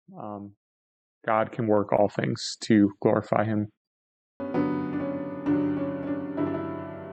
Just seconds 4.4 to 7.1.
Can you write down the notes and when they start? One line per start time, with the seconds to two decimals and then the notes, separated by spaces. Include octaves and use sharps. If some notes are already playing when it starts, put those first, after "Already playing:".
Already playing: G2 B3 C#4
4.54 G2 D3 F#3 B3
4.93 D4
5.00 C#4
5.46 G2 D3 F#3 D4
5.77 C#4
6.03 C#4
6.07 D4
6.37 G2 D3 F#3 E4
6.46 D4
6.54 E4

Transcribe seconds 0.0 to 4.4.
Um, God can work all things to glorify Him.